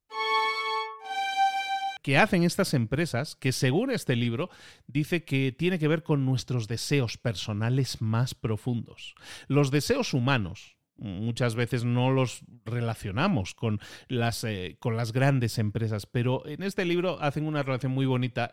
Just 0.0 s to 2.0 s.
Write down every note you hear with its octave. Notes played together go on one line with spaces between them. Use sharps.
A4 C#6
G5